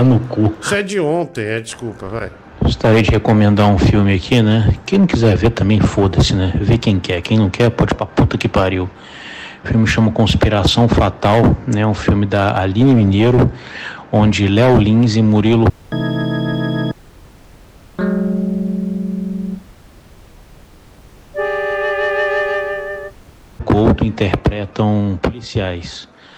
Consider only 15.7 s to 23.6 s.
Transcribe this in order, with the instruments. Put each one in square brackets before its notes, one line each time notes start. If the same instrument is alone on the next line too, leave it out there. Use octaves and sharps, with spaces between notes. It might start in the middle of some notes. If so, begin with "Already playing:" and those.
[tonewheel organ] C3 E3 A3 D#4 G#6
[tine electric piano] F#3 G#3
[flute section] G4 G#4 D5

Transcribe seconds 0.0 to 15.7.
no cu. Isso é de ontem, é, desculpa, vai. Gostaria de recomendar um filme aqui, né? Quem não quiser ver também, foda-se, né? Vê quem quer. Quem não quer, pode ir pra puta que pariu. O filme chama Conspiração Fatal, né? Um filme da Aline Mineiro, onde Léo Lins e Murilo